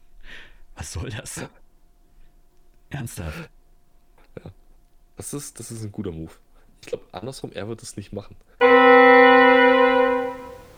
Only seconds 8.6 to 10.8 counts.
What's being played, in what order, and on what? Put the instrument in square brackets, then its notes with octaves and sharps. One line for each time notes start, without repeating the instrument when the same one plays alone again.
[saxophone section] C4 B4